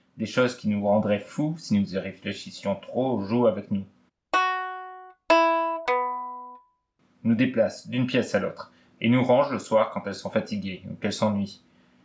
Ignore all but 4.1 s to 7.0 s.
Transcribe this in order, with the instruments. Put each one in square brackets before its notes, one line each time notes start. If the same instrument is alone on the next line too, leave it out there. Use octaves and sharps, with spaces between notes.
[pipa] F#4
E4
B3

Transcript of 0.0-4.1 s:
des choses qui nous rendraient fous si nous y réfléchissions trop jouent avec nous,